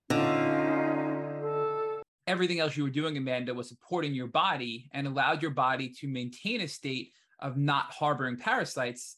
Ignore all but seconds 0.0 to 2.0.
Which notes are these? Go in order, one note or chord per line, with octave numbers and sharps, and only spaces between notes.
D3 C#4 D#4 F4
A4